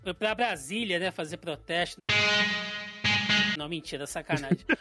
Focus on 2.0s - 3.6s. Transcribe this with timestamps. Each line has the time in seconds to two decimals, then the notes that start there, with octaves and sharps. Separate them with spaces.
2.09 G#3
3.06 G#3
3.30 G#3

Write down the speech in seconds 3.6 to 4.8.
Não, mentira, sacanagem.